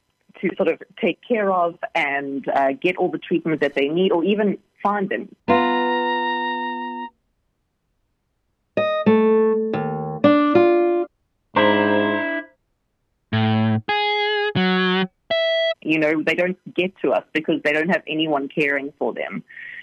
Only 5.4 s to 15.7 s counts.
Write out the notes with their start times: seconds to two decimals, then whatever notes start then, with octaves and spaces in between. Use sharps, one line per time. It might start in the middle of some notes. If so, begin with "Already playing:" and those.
5.48 B3 F4 A#5
8.77 D#5
9.06 A3
9.73 D#2
10.24 D4
10.55 F4
11.56 G#2 D4 E4 C5 A#5
13.33 A2
13.89 G#4
14.56 F#3
15.31 E5